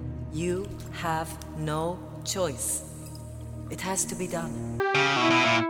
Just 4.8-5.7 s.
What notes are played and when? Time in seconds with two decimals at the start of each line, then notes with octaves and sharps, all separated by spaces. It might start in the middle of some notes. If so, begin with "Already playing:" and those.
Already playing: G4
4.95 C#3
5.16 B2 E4
5.30 B2
5.45 A#2